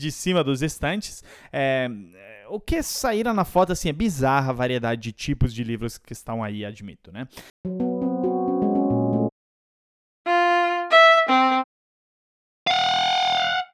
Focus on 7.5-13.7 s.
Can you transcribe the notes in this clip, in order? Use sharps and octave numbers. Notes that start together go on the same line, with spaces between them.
F#3
B3
C4
F#4
C#4
G#3
C#4
A#2
A3
F4
E5
C4
F5 F#5